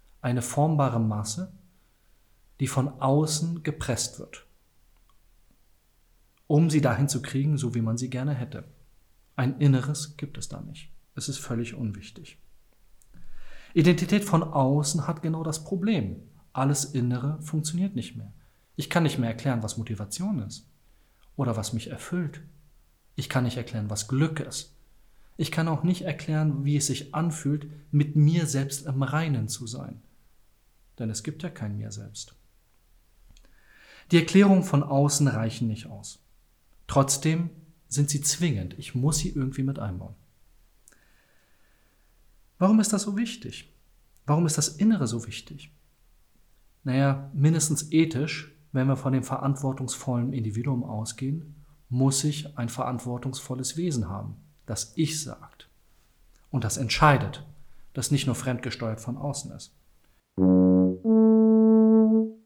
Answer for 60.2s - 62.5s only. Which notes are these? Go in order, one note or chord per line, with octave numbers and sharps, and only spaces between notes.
F#2
A3